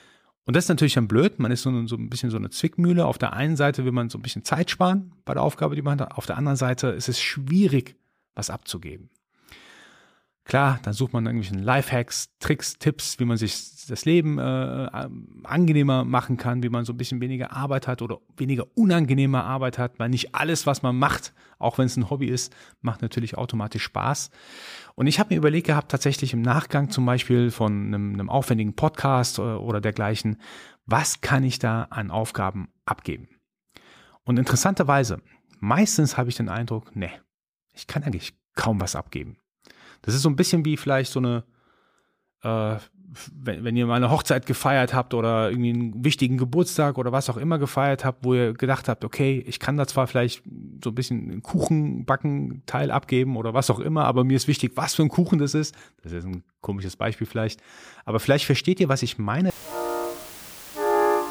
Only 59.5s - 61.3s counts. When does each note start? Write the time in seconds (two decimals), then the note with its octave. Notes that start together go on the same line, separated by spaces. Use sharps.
59.65 D4 F4 A#4 D#5
60.77 D4 F4 G#4